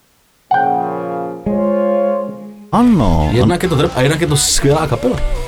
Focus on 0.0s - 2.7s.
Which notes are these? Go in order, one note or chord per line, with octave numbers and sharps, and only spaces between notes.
A#2 C#3 F3 F#5 G5
G#3 F4 C5 C#5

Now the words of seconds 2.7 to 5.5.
Ano, Jednak je to drb a jednak je to skvělá kapela.